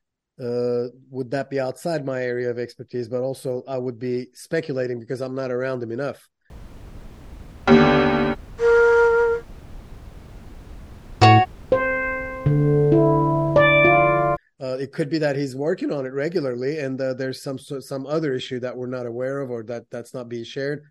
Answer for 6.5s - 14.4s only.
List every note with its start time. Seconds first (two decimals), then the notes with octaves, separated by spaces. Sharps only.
7.68 D#2 D3 B3 G4
8.60 A#4
11.22 A2 F#4 C#5
11.72 C5
12.46 D3
12.92 E4
13.56 D5
13.85 F4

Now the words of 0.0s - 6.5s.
uh, would that be outside my area of expertise, but also I would be speculating because I'm not around him enough.